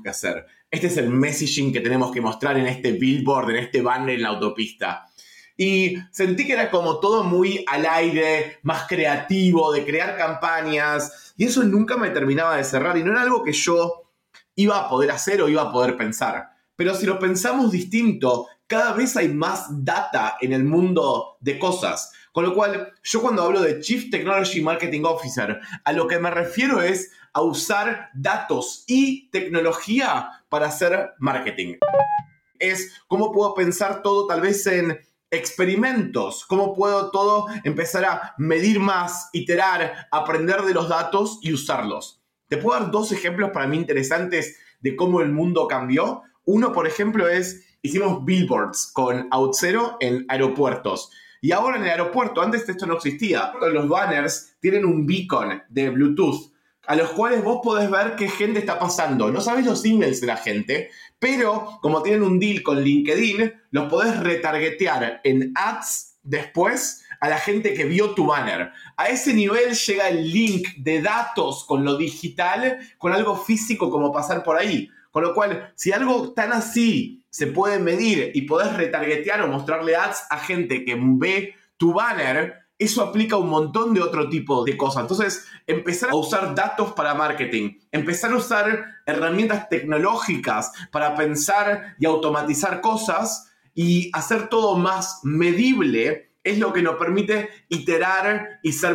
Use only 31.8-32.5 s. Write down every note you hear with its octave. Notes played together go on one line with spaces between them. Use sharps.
D5
G5
C#5
G#5